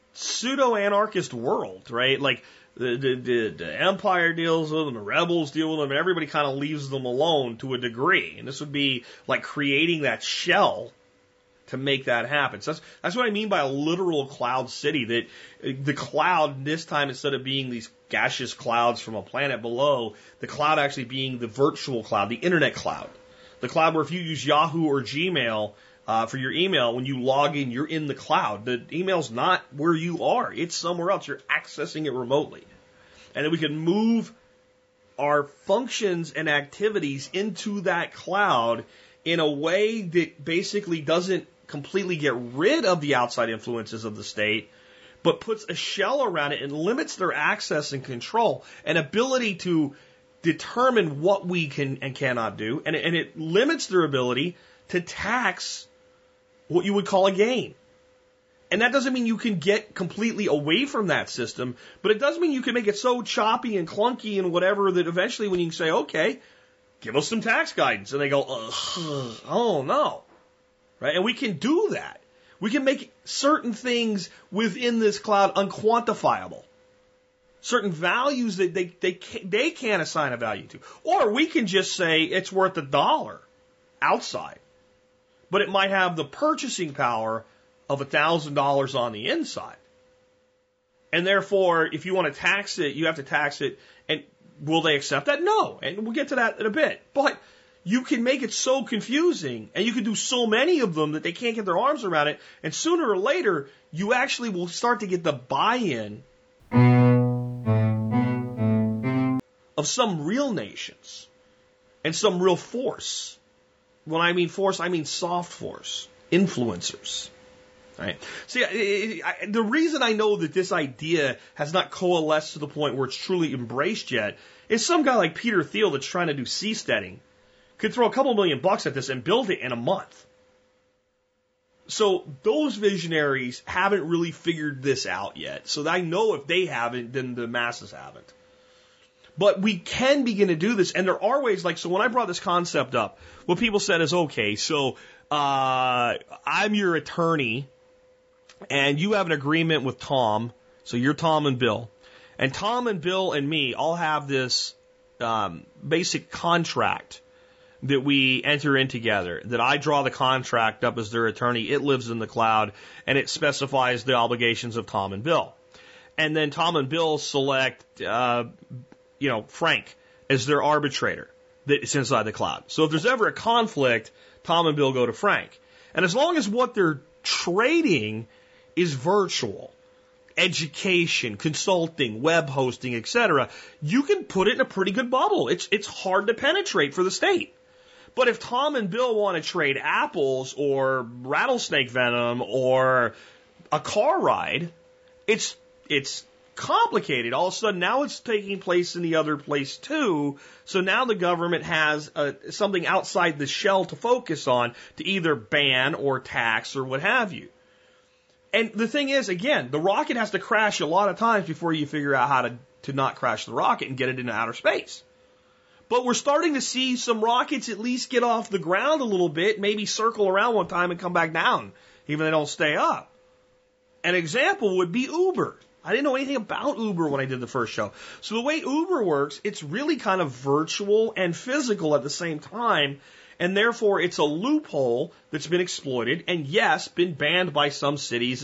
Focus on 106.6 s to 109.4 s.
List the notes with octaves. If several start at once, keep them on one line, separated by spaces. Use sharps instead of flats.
B2 B3
A2 A3
B2 B3
A2 A3
C3 C4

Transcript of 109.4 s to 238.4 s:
of some real nations and some real force. When I mean force, I mean soft force, influencers. Right. See, I, the reason I know that this idea has not coalesced to the point where it's truly embraced yet is some guy like Peter Thiel that's trying to do seasteading could throw a couple million bucks at this and build it in a month. So those visionaries haven't really figured this out yet. So I know if they haven't, then the masses haven't. But we can begin to do this, and there are ways. Like so, when I brought this concept up, what people said is, okay, so uh, I'm your attorney and you have an agreement with Tom, so you're Tom and Bill, and Tom and Bill and me all have this um, basic contract that we enter in together. That I draw the contract up as their attorney. It lives in the cloud, and it specifies the obligations of Tom and Bill. And then Tom and Bill select, uh, you know, Frank as their arbitrator that's inside the cloud. So if there's ever a conflict, Tom and Bill go to Frank. And as long as what they're trading is virtual. Education, consulting, web hosting, etc. You can put it in a pretty good bubble. It's it's hard to penetrate for the state. But if Tom and Bill want to trade apples or rattlesnake venom or a car ride, it's it's complicated. All of a sudden, now it's taking place in the other place too. So now the government has uh, something outside the shell to focus on to either ban or tax or what have you. And the thing is, again, the rocket has to crash a lot of times before you figure out how to, to not crash the rocket and get it into outer space. But we're starting to see some rockets at least get off the ground a little bit, maybe circle around one time and come back down, even if they don't stay up. An example would be Uber. I didn't know anything about Uber when I did the first show. So the way Uber works, it's really kind of virtual and physical at the same time and therefore it's a loophole that's been exploited and yes, been banned by some cities